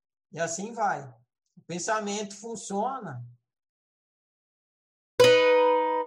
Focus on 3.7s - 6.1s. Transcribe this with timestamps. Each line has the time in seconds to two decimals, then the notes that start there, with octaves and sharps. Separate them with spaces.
5.20 D#4 B4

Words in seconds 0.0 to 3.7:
E assim vai. O pensamento funciona